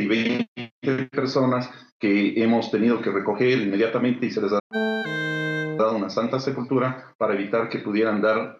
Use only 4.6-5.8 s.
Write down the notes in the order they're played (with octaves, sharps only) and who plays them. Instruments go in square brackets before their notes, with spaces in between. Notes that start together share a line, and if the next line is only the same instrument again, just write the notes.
[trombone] A3 [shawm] G5
[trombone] D#3 [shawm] C5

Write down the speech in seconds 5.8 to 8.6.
dado una santa sepultura para evitar que pudieran dar